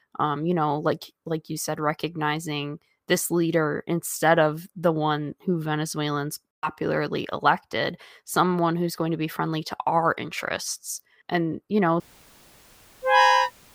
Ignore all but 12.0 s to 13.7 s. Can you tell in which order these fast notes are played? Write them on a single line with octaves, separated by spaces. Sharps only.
C5 G#5 B5 A#5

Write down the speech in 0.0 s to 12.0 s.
um, you know, like like you said, recognizing this leader instead of the one who Venezuelans popularly elected, someone who's going to be friendly to our interests and you know